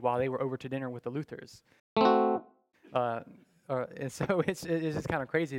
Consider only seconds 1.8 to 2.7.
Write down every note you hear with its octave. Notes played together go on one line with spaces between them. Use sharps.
A3 C4 F#4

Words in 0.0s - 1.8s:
while they were over to dinner with the Luthers.